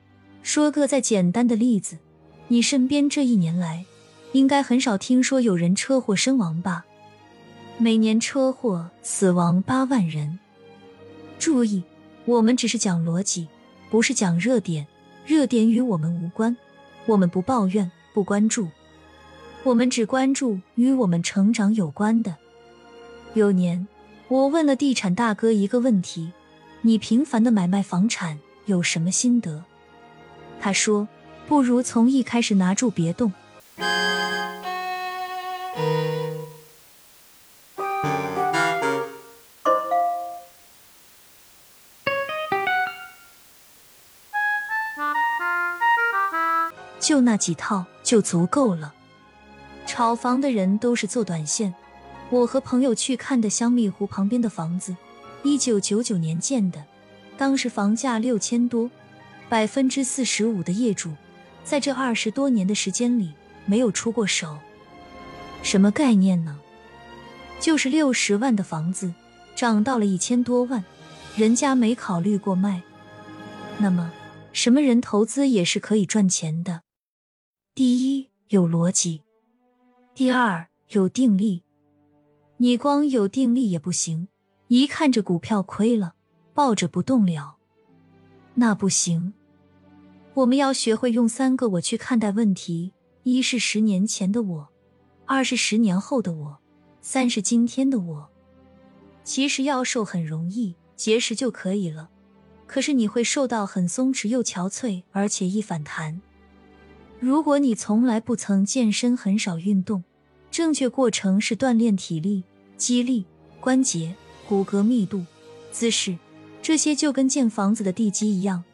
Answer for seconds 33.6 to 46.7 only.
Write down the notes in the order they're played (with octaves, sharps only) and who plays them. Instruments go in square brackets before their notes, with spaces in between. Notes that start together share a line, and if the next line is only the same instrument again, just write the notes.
[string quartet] F#3 F4 G#4 C6 G6 G#6
F#4
D#3 A#4 B4
[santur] G4 D#6 [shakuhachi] G5
[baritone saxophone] F#2 [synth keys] D3
[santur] G4 [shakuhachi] F#5
[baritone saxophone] E3 [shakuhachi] F5 [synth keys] F6
[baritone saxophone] C#3 [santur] A#4
[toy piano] E4 C5 D5 D#5 C6 D6
F5
[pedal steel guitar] C#5
D#5
G4
F#5
F6
[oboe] G#5
A5
D4
A#5
F4
A#5
A#4
G4
E4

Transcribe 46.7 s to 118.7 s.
就那几套就足够了。炒房的人都是做短线。我和朋友去看的香蜜湖旁边的房子，一九九九年建的，当时房价六千多。百分之四十五的业主，在这二十多年的时间里没有出过手，什么概念呢？就是六十万的房子涨到了一千多万，人家没考虑过卖。那么，什么人投资也是可以赚钱的？第一，有逻辑；第二，有定力。你光有定力也不行，一看这股票亏了，抱着不动了，那不行。我们要学会用三个我去看待问题：一是十年前的我，二是十年后的我，三是今天的我。其实要瘦很容易，节食就可以了。可是你会瘦到很松弛又憔悴，而且易反弹。如果你从来不曾健身，很少运动，正确过程是锻炼体力、肌力、关节、骨骼密度、姿势，这些就跟建房子的地基一样。